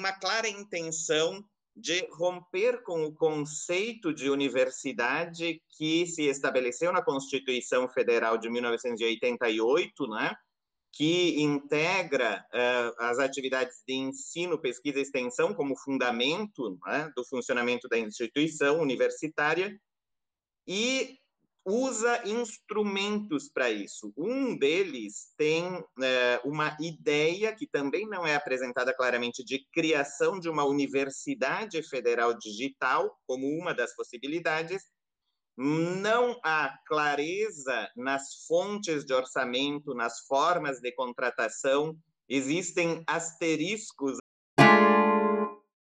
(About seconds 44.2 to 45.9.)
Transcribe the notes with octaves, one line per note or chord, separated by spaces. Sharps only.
G#3 A3 D4 F4 G#4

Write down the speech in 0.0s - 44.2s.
uma clara intenção de romper com o conceito de universidade que se estabeleceu na Constituição Federal de 1988, né, que integra uh, as atividades de ensino, pesquisa e extensão como fundamento né, do funcionamento da instituição universitária, e usa instrumentos para isso. Um deles tem é, uma ideia, que também não é apresentada claramente, de criação de uma universidade federal digital, como uma das possibilidades. Não há clareza nas fontes de orçamento, nas formas de contratação, existem asteriscos